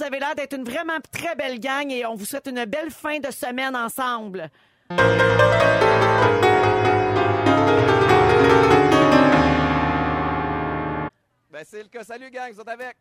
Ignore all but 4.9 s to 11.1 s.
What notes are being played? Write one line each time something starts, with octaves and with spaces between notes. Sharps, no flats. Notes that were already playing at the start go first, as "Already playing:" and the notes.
Already playing: F3
A1 A#4 C5
A#4 C5
A1
C5 D5
E5
A1 C#5 D#5
G4 A4
A2
G4 A4
B4
G2 G#4 A#4
F#4 G#4
G#1
F#4 G#4
G2 F#4 G#4
G#1 F4 G4
C#3 D#4 F4
A4
G#4 A#4
E1 A#4
G4 A4
G4
D#2 F#4 G#4
G#4 A#4
C#3 A#4
G4 A4
A4
D3 F#4 G#4
C#4 D#4
D3
C4 D4
D#2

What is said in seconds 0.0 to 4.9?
Vous avez l'air d'être une vraiment très belle gang et on vous souhaite une belle fin de semaine ensemble.